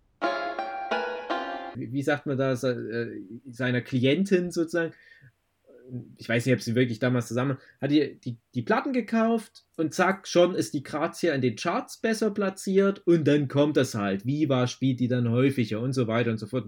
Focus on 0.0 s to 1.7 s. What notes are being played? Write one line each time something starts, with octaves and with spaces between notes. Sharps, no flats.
F3 E4 F4 G#4 C#5
G5
A#4 B4 G#5 A5
C4 C#4 F4 G4